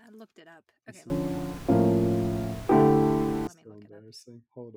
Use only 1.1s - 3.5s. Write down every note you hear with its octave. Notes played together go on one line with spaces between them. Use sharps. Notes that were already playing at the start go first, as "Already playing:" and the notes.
Already playing: D3 F3 C#4
A2 F3 A#3 C#4 F4
D3 A3 E4 G4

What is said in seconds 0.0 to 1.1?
i looked it up This okay